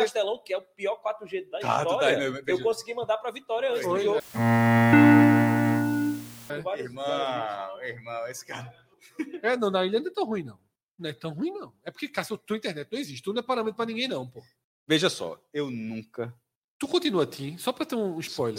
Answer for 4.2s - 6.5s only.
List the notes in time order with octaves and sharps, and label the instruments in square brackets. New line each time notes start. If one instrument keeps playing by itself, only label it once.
[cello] A#2
[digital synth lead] D4